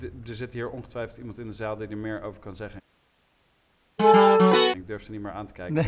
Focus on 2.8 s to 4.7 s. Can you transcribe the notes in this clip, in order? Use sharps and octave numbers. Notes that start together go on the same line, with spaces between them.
G#3 A4
G3
F#3
B3 F#4 B4